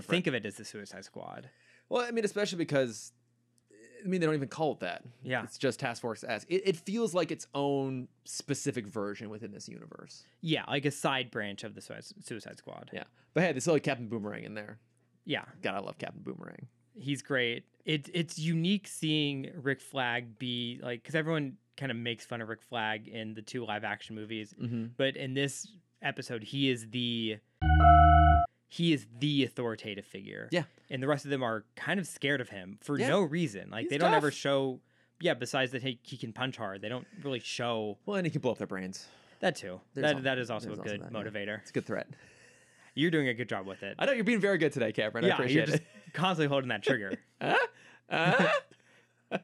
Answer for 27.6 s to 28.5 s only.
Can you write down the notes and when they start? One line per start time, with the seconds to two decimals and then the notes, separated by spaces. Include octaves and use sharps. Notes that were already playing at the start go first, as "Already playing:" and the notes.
27.62 D#2 F#5
27.80 F5 E6